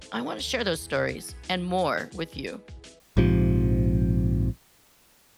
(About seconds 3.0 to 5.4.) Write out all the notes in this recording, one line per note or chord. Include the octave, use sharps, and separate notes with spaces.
A#1 G#2 C3 F3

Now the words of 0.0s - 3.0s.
I want to share those stories and more with you.